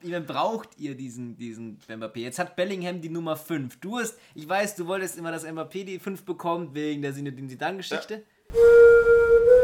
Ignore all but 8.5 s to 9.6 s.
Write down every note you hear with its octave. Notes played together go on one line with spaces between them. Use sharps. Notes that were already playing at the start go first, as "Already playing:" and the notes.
A#4
B4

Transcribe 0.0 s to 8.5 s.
Wie lange braucht ihr diesen, diesen Mbappé? Jetzt hat Bellingham die Nummer 5. Du hast, ich weiß, du wolltest immer, dass Mbappé die 5 bekommt, wegen der Sinne, den Zidane-Geschichte.